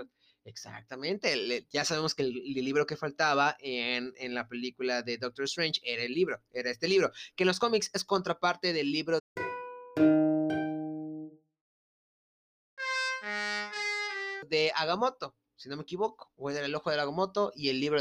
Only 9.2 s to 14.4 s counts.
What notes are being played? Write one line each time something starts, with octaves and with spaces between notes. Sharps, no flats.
B4
D#3
G5
C5
G#3
G#4
G4